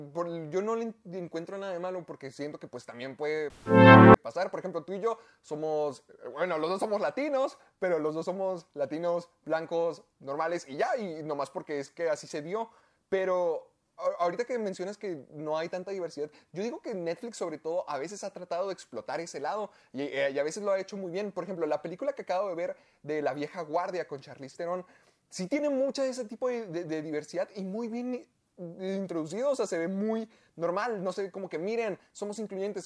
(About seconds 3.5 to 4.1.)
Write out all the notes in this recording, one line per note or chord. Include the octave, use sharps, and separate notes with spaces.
A2 F#3 A3 C4 A4 C5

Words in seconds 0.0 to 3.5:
Por- yo no le en- encuentro nada de malo porque siento que pues también puede